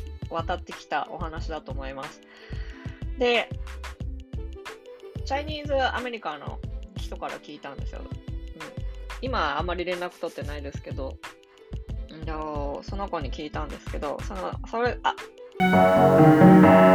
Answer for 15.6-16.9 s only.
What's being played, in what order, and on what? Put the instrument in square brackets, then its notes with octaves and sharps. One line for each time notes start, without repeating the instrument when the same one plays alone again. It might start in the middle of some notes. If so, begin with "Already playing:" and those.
Already playing: [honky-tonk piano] F#3 F#5
F#2
F#1
D#3
F#3
F#2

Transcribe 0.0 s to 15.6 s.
渡ってきたお話だと思います。で、チャイニーズアメリカの人から聞いたんですよ。うん、今、あんまり連絡取ってないですけど、その子に聞いたんですけど、その、それ、あ、